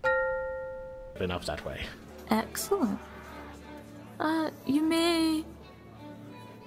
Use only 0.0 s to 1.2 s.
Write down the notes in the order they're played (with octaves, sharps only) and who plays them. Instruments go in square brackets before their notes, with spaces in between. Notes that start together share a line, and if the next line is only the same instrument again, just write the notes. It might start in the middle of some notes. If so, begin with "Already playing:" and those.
[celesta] C5 A5 F6 A#6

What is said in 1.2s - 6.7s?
been up that way. Excellent. Uh, you may